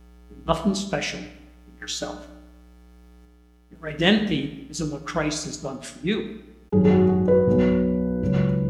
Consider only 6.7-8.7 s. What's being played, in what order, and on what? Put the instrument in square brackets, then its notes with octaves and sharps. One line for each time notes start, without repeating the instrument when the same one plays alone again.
[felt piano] G#1 F#2 F#3 G#4
G#4
F#4
F#4
B4
B1 B2 F#3
C#2 C#3 F#3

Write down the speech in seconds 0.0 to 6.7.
Nothing special in yourself. Your identity is in what Christ has done for you,